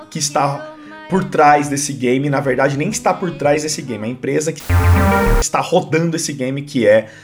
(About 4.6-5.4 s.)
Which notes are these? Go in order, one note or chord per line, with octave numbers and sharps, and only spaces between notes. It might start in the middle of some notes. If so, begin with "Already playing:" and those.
F2
F2
G3
A#4
D#1